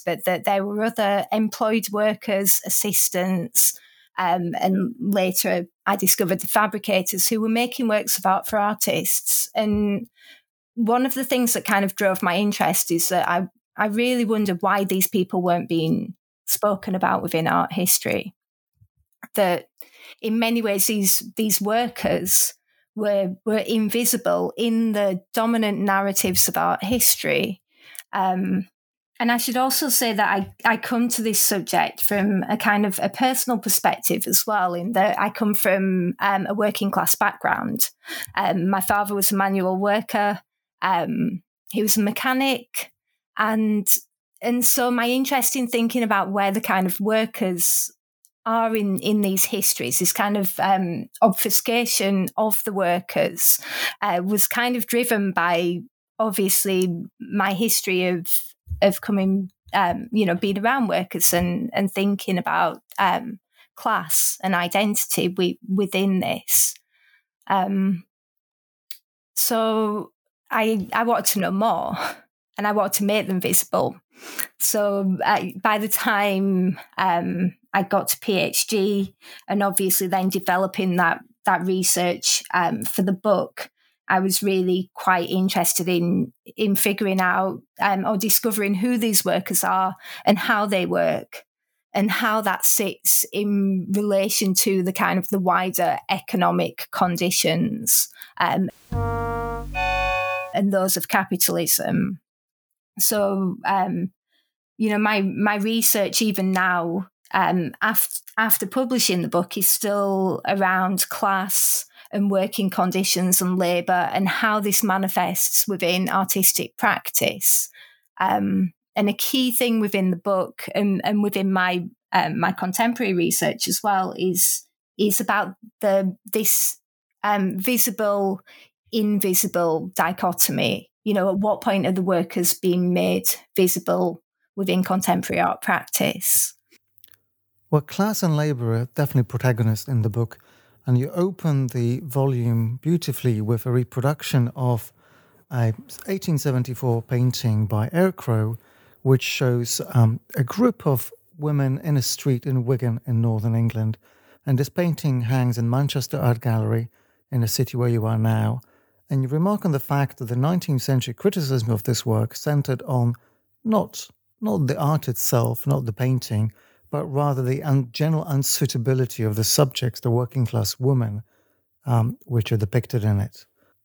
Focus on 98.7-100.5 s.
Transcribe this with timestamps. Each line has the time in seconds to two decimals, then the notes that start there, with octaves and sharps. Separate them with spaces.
98.92 G1 A#3
99.75 C#5 F#5 A5 D#7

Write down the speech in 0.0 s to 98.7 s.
but that there were other employed workers, assistants, um, and later I discovered the fabricators who were making works of art for artists. And one of the things that kind of drove my interest is that I I really wondered why these people weren't being spoken about within art history. That in many ways these these workers were were invisible in the dominant narratives art history. Um, and I should also say that I, I come to this subject from a kind of a personal perspective as well, in that I come from um, a working class background. Um, my father was a manual worker. Um, he was a mechanic, and and so my interest in thinking about where the kind of workers are in in these histories this kind of um, obfuscation of the workers uh, was kind of driven by obviously my history of of coming um, you know being around workers and and thinking about um, class and identity we, within this. Um, so I I wanted to know more and I wanted to make them visible so uh, by the time um, I got to PhD, and obviously then developing that that research um, for the book, I was really quite interested in in figuring out um, or discovering who these workers are and how they work, and how that sits in relation to the kind of the wider economic conditions um,